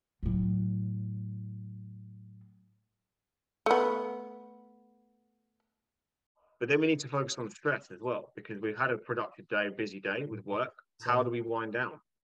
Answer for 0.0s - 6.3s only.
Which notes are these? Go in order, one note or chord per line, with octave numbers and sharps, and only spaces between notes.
A2 F#3
A3 B3